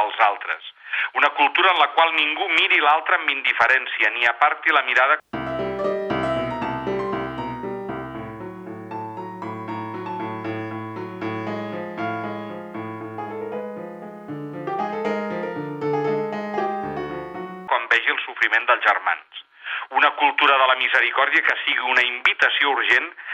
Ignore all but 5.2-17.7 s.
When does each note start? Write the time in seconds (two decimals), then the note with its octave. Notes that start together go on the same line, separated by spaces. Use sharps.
5.33 C2
5.46 E5
5.59 G3
5.79 D5
5.84 G3 D#5
6.10 C2
6.23 E5
6.36 B2
6.50 A#5
6.61 C2 A5
6.87 G3
6.99 C6
7.13 C2
7.38 B2 A#5
7.63 G3
7.89 C2
8.14 A2
8.40 F#3
8.66 A2
8.91 A2 A5
9.17 F#3 A#5
9.42 A2 B5
9.68 A2 A#5
9.94 F#3
10.06 A5
10.19 A2
10.44 A2
10.71 A2
10.96 F#3
11.21 A2
11.47 G#3
11.72 F3
11.97 A2 F5
12.24 G#3
12.49 F3
12.74 A2
13.01 A2
13.18 G#4
13.26 G#3 A4
13.41 A#4
13.52 G#3 B4
13.76 F3
14.02 G#3
14.28 D3
14.53 F3
14.67 G4
14.79 G#3 G#4
14.92 A4
15.05 G#3 A#4
15.30 F3
15.43 A#4
15.56 D3
15.81 D3 A4
15.93 G#4
16.04 G#3 A4
16.32 G#3
16.54 G#4
16.58 G#3 G4
16.83 D2
16.96 F#4
17.09 F3
17.34 F#3 F#4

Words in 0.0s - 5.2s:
els altres. Una cultura en la qual ningú miri l'altre amb indiferència ni aparti la mirada